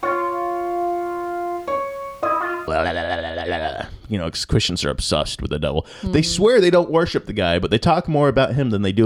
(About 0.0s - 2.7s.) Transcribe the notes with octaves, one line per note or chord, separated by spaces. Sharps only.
F4 C#5 C#6
C#5 C#6
E4 D#5 D#6
F4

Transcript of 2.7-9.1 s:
la, la, la. You know, 'cause Christians are obsessed with the devil. They Hmm. swear they don't worship the guy, but they talk more about him than they do